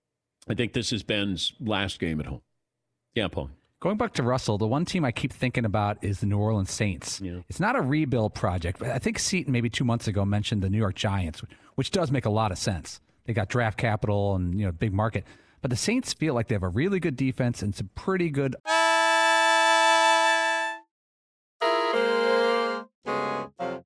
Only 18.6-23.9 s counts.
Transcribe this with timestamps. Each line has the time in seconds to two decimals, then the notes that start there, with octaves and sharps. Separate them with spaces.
18.68 E4 A5
21.62 E4 F4 G#4 A#4 E5
21.94 G#3 A#3 C5
23.06 D2 G2 C#3 G#3 B3 G#4
23.59 F2 C3 F3 F#3 F5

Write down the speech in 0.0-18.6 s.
I think this is Ben's last game at home. Yeah, Paul. Going back to Russell, the one team I keep thinking about is the New Orleans Saints. Yeah. It's not a rebuild project, but I think Seton maybe two months ago mentioned the New York Giants, which does make a lot of sense. They got draft capital and you know big market, but the Saints feel like they have a really good defense and some pretty good